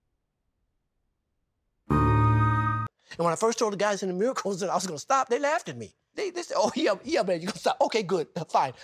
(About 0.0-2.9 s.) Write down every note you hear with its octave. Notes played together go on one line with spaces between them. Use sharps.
D2 A2 D#4 D#6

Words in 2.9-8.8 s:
And when I first told the guys in the Miracles that I was going to stop, they laughed at me. They, they said, oh, yeah, yeah, man, you're going to stop. Okay, good, fine.